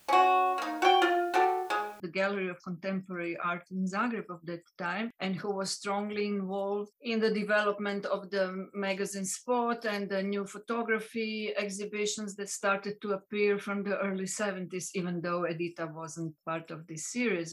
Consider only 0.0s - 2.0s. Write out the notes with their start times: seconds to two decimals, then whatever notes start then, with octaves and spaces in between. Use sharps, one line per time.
0.08 C#4 F#4
0.58 A#3 D#4
0.82 F#4 G5
1.02 F4
1.34 F#4 G4 A4
1.70 G#3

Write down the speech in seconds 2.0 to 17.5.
the Gallery of Contemporary Art in Zagreb of that time, and who was strongly involved in the development of the magazine Spot and the new photography exhibitions that started to appear from the early 70s, even though Edita wasn't part of this series.